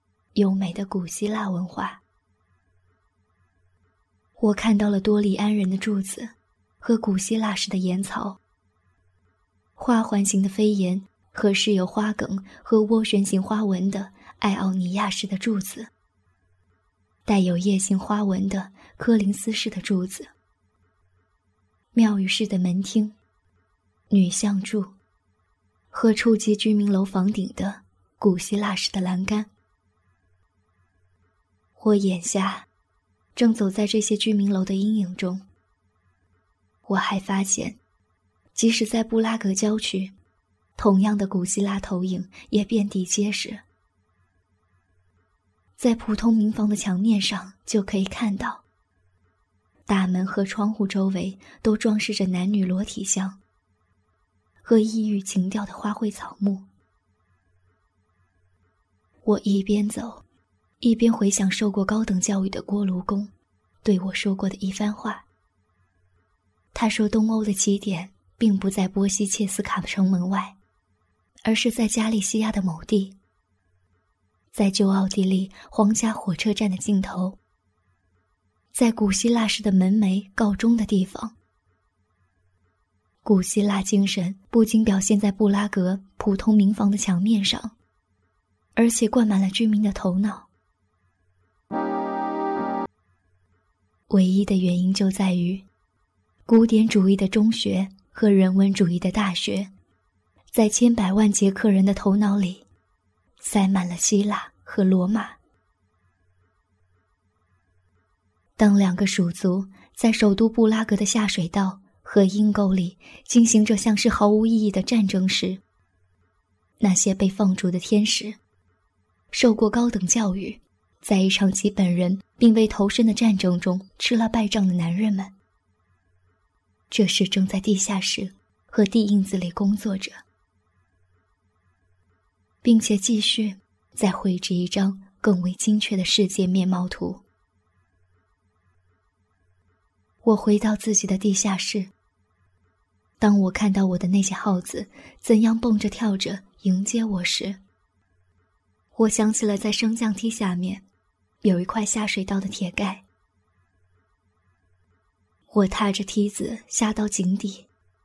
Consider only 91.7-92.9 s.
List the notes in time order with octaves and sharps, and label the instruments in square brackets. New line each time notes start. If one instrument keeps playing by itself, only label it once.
[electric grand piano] G3 A#3 C#4 F4 [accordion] D#4 G4
[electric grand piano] G3 A#3 C#4 F4